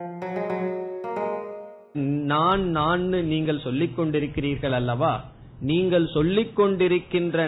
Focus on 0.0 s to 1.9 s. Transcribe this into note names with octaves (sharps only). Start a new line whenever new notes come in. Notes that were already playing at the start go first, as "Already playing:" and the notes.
Already playing: F3
F#3
G#3
F#3
A#3
G#3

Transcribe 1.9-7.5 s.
நான் நான் நீங்கள் சொல்லிக் கொண்டிருக்கிறீர்கள் அல்லவா? நீங்கள் சொல்லிக் கொண்டிருக்கின்ற